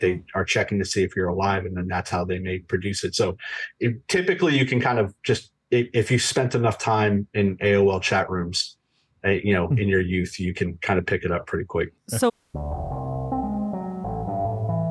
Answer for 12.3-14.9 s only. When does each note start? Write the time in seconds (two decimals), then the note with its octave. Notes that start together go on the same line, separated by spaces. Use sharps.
12.54 D2
12.71 F1
12.91 C2
13.32 C4
13.43 G#3
13.73 F#3
14.04 A1
14.27 G2
14.45 A2
14.69 E3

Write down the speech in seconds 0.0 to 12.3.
They are checking to see if you're alive and then that's how they may produce it. So it, typically you can kind of just if you spent enough time in aol chat rooms uh, you know in your youth you can kind of pick it up pretty quick. So